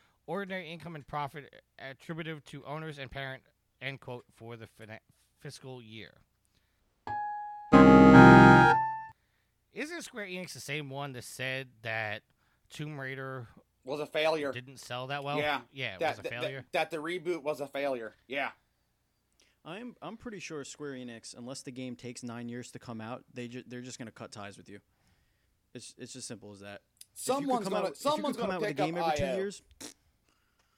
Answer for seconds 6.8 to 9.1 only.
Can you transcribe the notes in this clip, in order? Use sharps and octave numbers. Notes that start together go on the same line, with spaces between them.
G#5
C2 D#3 C4 C#4 G#5
G#4
C3 F3 A#4 G5 G#5
A5